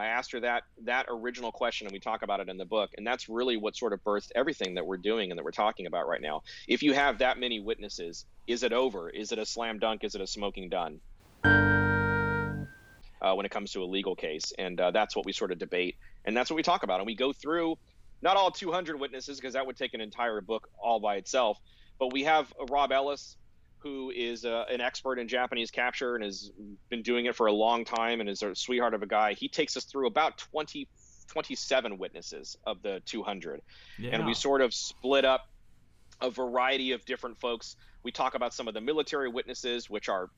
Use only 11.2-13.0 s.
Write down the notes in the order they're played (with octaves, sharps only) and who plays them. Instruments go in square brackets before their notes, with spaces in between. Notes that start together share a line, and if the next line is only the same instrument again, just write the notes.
[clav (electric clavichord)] G1 D3 [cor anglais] A#4 [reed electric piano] G6